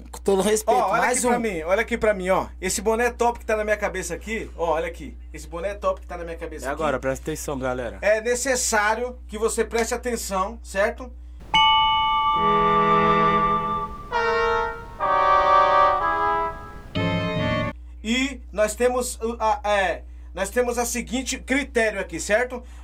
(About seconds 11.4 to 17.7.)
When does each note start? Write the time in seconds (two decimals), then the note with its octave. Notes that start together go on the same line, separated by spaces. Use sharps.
11.54 A5 D6 C#7 F#7
12.36 E3 G#3
14.12 A3 A#4
15.01 D#4 F#4 G4 C#5 D5 D6
16.01 E4 G#4
16.96 G#2 E3 F3 C#4 A4 C5 D#5
17.35 D#2 A2 D#3 B3 D4 C#5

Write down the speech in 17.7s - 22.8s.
E nós temos uh, a, é, nós temos a seguinte critério aqui, certo?